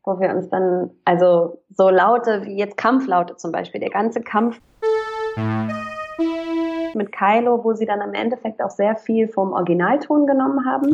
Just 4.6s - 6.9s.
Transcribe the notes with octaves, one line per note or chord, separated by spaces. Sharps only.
A4
A2
D#5
E4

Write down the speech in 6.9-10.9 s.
mit Kylo, wo sie dann im Endeffekt auch sehr viel vom Originalton genommen haben.